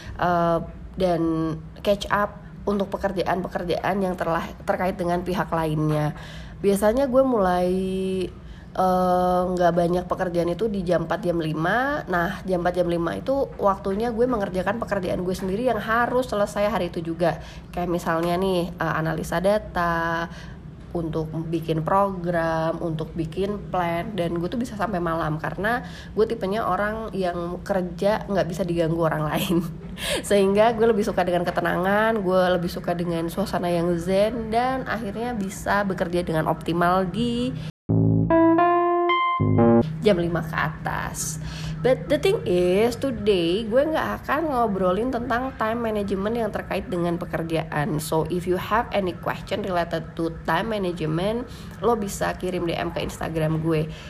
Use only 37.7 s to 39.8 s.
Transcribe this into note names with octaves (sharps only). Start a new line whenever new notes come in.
A1
E4
F4
C6
G#1
A#2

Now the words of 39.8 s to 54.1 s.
jam 5 ke atas. But the thing is, today gue nggak akan ngobrolin tentang time management yang terkait dengan pekerjaan. So if you have any question related to time management, lo bisa kirim DM ke Instagram gue.